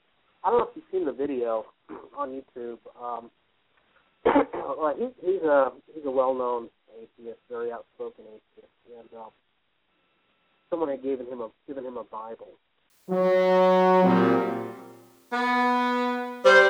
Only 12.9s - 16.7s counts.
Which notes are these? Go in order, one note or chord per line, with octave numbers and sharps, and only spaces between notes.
F#3
A#2 G3 C4
B3
G3 C5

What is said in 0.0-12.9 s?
I don't know if you've seen the video on YouTube. Um, well, he, he's a he's a well-known atheist, very outspoken atheist, and uh, someone had given him a given him a Bible,